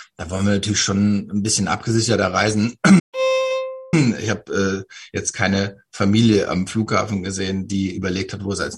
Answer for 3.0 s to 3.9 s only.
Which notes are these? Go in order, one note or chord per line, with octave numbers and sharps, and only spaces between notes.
C5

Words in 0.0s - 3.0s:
da wollen wir natürlich schon ein bisschen abgesicherter reisen.